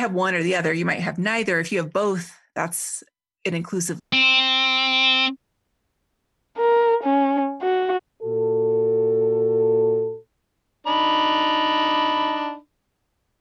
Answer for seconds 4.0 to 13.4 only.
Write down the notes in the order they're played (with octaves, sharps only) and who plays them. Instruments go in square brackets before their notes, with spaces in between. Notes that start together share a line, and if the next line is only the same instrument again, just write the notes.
[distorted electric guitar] C4
[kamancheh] A#4
C#4
F#4
[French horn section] A#2 F#4 A4
[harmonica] D4 D#4 B5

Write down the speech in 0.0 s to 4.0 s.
have one or the other. You might have neither. If you have both, that's an inclusive